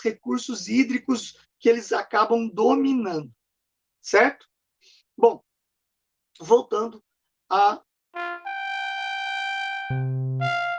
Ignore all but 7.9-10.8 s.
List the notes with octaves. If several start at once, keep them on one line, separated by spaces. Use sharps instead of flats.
F4
G5
C3
F5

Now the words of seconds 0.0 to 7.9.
recursos hídricos que eles acabam dominando, certo? Bom, voltando ao